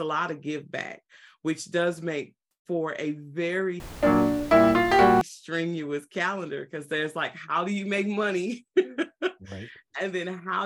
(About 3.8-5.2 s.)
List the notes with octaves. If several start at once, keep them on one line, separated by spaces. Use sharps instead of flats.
A#2 F#3 D4
A#2 G3 E4
F4
G4
A#2 G3 F#4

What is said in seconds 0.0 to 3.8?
a lot of give back, which does make for a very